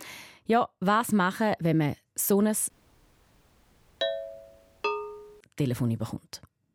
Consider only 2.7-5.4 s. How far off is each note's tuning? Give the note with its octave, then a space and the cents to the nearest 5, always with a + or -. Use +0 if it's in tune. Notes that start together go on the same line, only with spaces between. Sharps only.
C#5 +0 E5 +0
G#4 +10 A#5 -20 D#6 -35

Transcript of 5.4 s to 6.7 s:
Telefon bekommt?